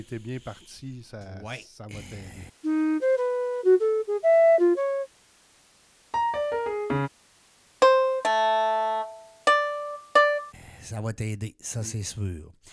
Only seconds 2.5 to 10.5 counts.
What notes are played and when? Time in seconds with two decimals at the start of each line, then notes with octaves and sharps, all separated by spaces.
2.64 D#4
3.01 C5
3.17 B4
3.64 F#4
3.80 A4
4.07 G#4
4.23 E5
4.59 F4
4.76 C#5
6.14 A#5
6.34 D5
6.52 A#4
6.66 G#4
6.90 C#3
7.82 C5
8.25 A3
9.47 D5
10.15 D5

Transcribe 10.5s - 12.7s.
Ça va t'aider, ça c'est sûr.